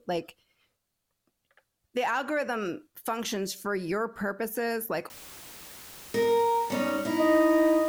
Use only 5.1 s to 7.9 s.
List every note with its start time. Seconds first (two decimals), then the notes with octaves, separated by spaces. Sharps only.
6.14 A#4
6.70 G3 C#4 D#4
7.05 D#4 E4
7.19 D#5